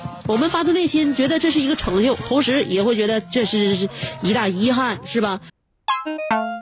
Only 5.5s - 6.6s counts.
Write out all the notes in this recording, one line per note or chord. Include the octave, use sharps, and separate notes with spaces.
G#5 C6 E6
D#4
D#5
A3 F5